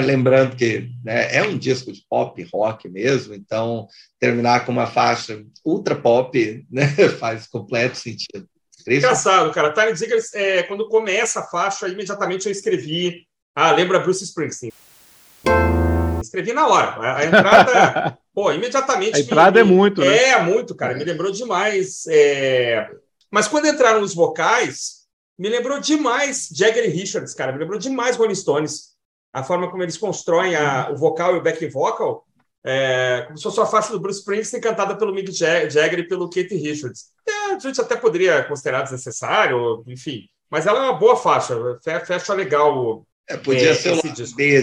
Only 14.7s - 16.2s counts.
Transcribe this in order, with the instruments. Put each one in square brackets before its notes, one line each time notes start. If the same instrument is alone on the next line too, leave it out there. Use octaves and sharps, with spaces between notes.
[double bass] E2 [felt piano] A3 F4 A4 [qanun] C5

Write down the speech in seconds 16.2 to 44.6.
Escrevi na hora. A entrada, pô, imediatamente. A entrada é me, é muito, né? É, muito, cara. Me lembrou demais. É... Mas quando entraram os vocais, me lembrou demais Jagger e Richards, cara. Me lembrou demais Rolling Stones. A forma como eles constroem a, o vocal e o back vocal, é, como se fosse uma faixa do Bruce Springsteen cantada pelo Mick Jagger e pelo Kate Richards. É, a gente até poderia considerar desnecessário, enfim. Mas ela é uma boa faixa, fecha legal é, podia é, ser o lado B